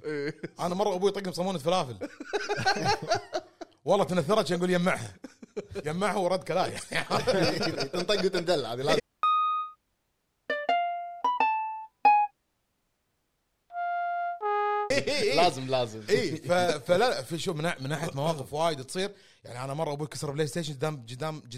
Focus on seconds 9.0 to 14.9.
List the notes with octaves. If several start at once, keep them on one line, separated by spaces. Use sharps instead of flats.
D#6
D5
F5
B5
A5
G#5
F5
G#4